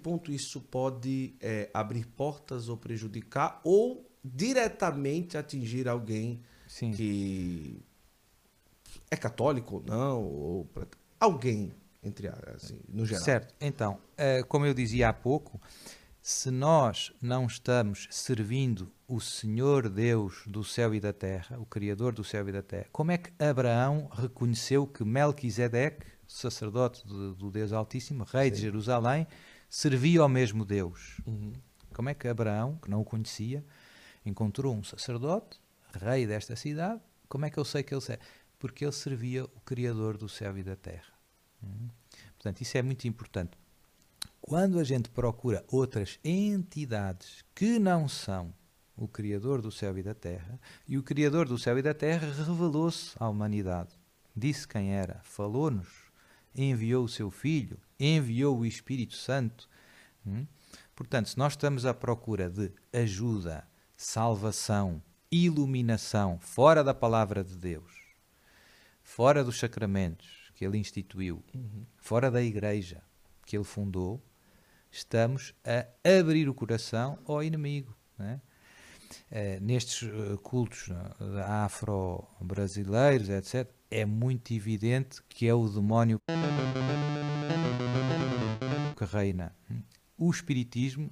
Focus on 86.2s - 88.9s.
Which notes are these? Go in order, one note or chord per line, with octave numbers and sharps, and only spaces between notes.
E3
D3
C3
C3
D3
E3
B2
B2
C3
E3
C3
B2
A2
C3
D3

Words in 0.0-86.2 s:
ponto isso pode é, abrir portas ou prejudicar ou diretamente atingir alguém Sim. que é católico ou não, ou alguém, entre assim, no geral. Certo. Então, eh, como eu dizia há pouco, se nós não estamos servindo o Senhor Deus do céu e da terra, o Criador do céu e da terra, como é que Abraão reconheceu que Melquisedeque, sacerdote do, do Deus Altíssimo, rei de Sim. Jerusalém, servia ao mesmo Deus? Uhum. Como é que Abraão, que não o conhecia, encontrou um sacerdote, rei desta cidade? Como é que eu sei que ele serve? Porque ele servia o Criador do céu e da terra. Hum? Portanto, isso é muito importante. Quando a gente procura outras entidades que não são o Criador do céu e da terra, e o Criador do céu e da terra revelou-se à humanidade, disse quem era, falou-nos, enviou o seu Filho, enviou o Espírito Santo. Hum? Portanto, se nós estamos à procura de ajuda, salvação, iluminação fora da palavra de Deus, fora dos sacramentos que ele instituiu, Uhum. fora da igreja que ele fundou, estamos a abrir o coração ao inimigo. não é? Eh, nestes eh, cultos eh, afro-brasileiros, etc., é muito evidente que é o demónio